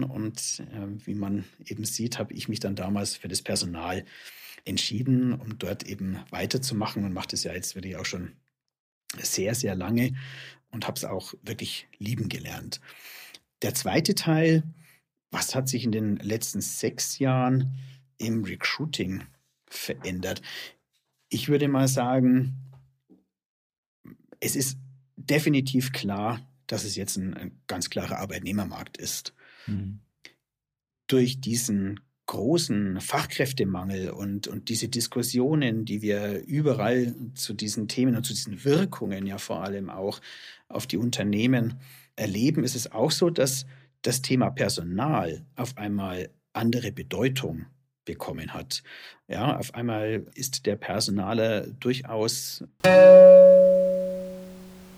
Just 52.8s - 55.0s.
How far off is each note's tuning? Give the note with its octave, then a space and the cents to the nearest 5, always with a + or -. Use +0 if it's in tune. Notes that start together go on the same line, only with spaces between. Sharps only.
F#3 +5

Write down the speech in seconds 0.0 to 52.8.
Und äh, wie man eben sieht, habe ich mich dann damals für das Personal entschieden, um dort eben weiterzumachen und macht es ja jetzt wirklich auch schon sehr, sehr lange und habe es auch wirklich lieben gelernt. Der zweite Teil, was hat sich in den letzten sechs Jahren im Recruiting verändert? Ich würde mal sagen, es ist definitiv klar, dass es jetzt ein, ein ganz klarer Arbeitnehmermarkt ist. Mhm. Durch diesen großen Fachkräftemangel und, und diese Diskussionen, die wir überall zu diesen Themen und zu diesen Wirkungen ja vor allem auch auf die Unternehmen erleben, ist es auch so, dass das Thema Personal auf einmal andere Bedeutung bekommen hat. Ja, auf einmal ist der Personaler durchaus